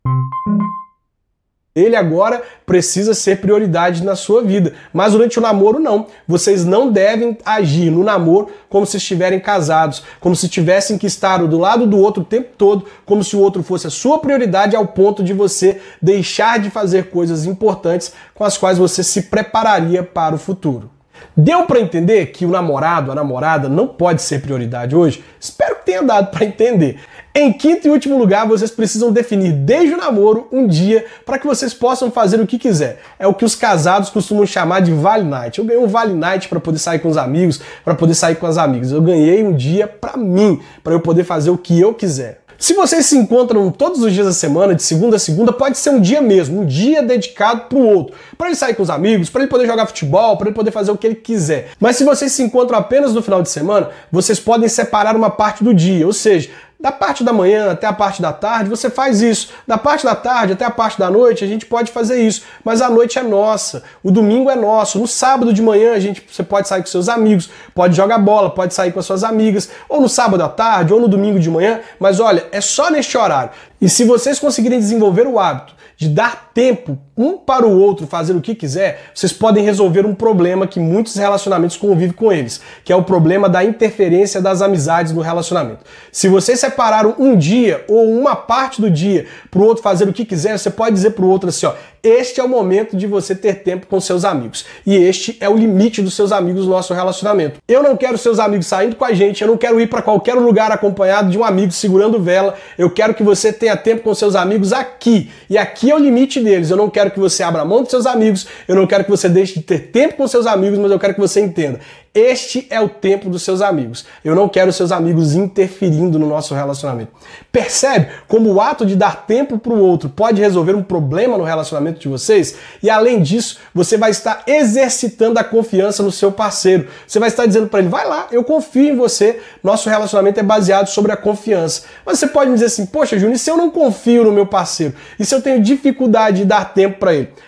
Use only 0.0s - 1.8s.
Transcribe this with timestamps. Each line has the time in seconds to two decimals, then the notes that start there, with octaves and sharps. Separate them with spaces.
0.05 C3 C6
0.32 C6
0.46 F3 G#3
0.60 C6